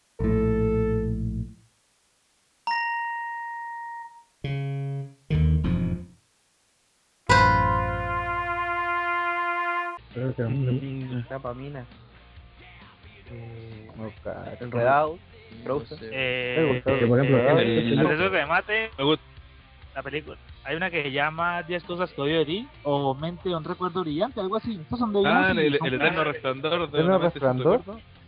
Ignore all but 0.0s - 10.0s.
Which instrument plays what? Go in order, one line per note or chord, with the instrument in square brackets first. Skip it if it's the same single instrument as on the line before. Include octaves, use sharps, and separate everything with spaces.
[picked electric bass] A#1 A2 [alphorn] A4
[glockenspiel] A#5 A#6
[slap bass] C#3
D#2 D3 D#3
E1 F2 G#2 F3
[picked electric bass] A1 F#2 [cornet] F4 [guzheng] B4 C5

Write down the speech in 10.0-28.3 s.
Creo que Mm, Tapamina. Eh. No Frozen. Eh, Que, por ejemplo, eh, el- antes de que me mate, Me gusta. La película. Hay una que se llama 10 cosas que odio de ti o Mente de un recuerdo brillante, algo así. Estos son de Ah, el, son el eterno resplandor de ¿Eterno resplandor?